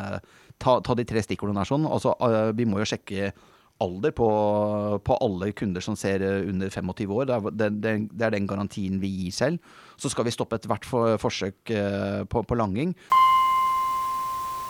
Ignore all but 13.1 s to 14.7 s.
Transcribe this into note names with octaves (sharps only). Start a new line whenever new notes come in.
C6